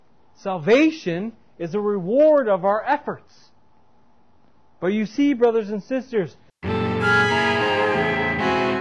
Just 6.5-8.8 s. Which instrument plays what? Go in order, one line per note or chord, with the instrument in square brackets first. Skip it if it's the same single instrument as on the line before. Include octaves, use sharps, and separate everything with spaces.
[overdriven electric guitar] F#2 A#2 [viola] G3 A4
[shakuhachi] G#4 [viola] G#5 B5 [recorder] F6
[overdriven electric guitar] A#3 E4 [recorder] A#5
[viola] F3 G5 [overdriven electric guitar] D#4 C5
[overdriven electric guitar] E2 A3 [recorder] E5
[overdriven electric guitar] G#3 E4 [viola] C4 F#4 [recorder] G#5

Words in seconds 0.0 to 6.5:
Salvation is a reward of our efforts. But you see, brothers and sisters,